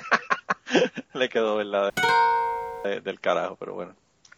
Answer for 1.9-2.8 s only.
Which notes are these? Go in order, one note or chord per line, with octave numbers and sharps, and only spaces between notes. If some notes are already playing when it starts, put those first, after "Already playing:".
F#5
A#4
C5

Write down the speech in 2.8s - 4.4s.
De- del carajo, pero bueno.